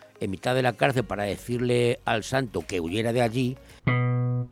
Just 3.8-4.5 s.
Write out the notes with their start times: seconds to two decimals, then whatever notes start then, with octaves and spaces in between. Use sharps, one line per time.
3.87 B2